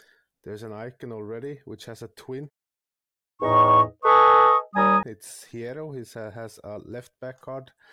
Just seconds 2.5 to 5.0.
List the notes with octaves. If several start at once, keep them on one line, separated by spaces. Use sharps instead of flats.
E2 A2 D#4 D#5 C#6
A4 B4 D#5 G#5 C#6 D#6
D#2 G3 G#5 A#5 D#6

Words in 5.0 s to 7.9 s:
It's Hierro. He uh, has a left back card